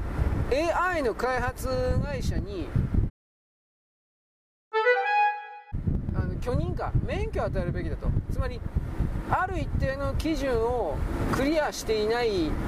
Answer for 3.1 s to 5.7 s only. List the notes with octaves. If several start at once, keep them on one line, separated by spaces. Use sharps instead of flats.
A4
B4
G5
G#5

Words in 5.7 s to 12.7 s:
あの許認可免許を与えるべきだと。つまりある一定の基準をクリアしていない